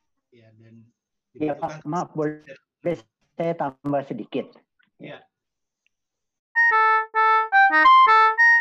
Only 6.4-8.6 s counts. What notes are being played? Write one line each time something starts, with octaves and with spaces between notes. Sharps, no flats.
A#5
A4
A4
G5
D#4
C6
A4
A#5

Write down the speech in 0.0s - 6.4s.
Ya dan ya, Pak, maaf boleh saya tambah sedikit. Ya.